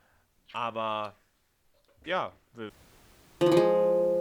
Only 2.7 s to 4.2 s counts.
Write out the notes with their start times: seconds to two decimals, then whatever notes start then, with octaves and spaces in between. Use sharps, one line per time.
3.41 F3
3.46 E3
3.52 F3
3.57 G#3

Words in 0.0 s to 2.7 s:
aber ja,